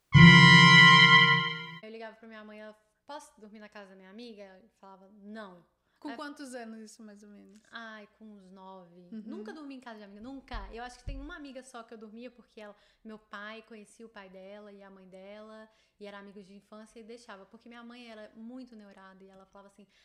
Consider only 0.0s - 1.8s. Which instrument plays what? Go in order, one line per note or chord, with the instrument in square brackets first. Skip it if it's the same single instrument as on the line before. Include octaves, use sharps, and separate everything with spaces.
[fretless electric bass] C#3 E3 F3 [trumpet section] A#4 B5 C6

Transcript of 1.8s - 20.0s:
Eu ligava pra minha mãe, ela, posso dormir na casa da minha amiga? Ele falava, não. Com Aí, quantos anos isso, mais ou menos? Ai, com uns nove. Uhum. Nunca dormi em casa de amiga, nunca. Eu acho que tem uma amiga só que eu dormia, porque ela, meu pai conhecia o pai dela e a mãe dela, e era amigos de infância e deixava. Porque minha mãe era muito neurada e ela falava assim: